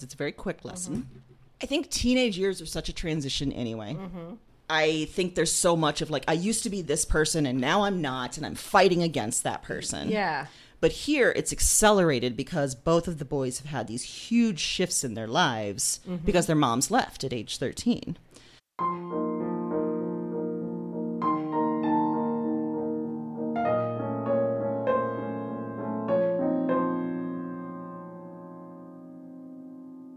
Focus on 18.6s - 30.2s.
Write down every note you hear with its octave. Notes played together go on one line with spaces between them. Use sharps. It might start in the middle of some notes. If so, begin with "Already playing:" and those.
F3 C6
A#3 D#4
F3
A#3 D#4
F3
A#3 D#4
F3
A#3 D#4
D#3 C6
A#3 D#4 A#5
D#3 A5
A#3 D#4
D#3
A#3 D#4
D#3
A#3 D#4
F5
A#2 D#5
A3 C#4
A#2 C#5
A3 C#4
A#2 C5
A3 C#4
A#2
A3 C#4
F3 C#5
C4 D#4
F3 C5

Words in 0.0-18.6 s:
It's a very quick mm-hmm. lesson. I think teenage years are such a transition anyway. Mm-hmm. I think there's so much of like I used to be this person and now I'm not and I'm fighting against that person. Yeah. But here it's accelerated because both of the boys have had these huge shifts in their lives mm-hmm. because their moms left at age 13.